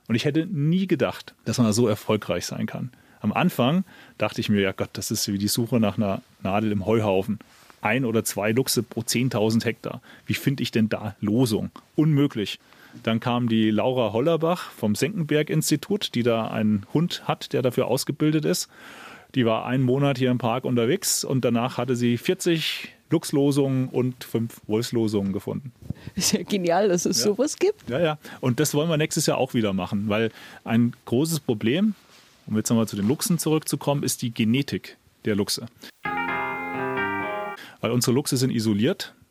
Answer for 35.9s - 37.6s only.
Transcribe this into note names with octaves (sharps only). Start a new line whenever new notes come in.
F2 G#4
A#4
C3 G3 F4 G#4
F2
C3 G3
G2 G4 A#4
F3 G#3